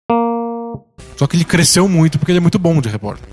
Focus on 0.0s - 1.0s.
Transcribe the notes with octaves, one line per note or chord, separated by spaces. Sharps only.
A#3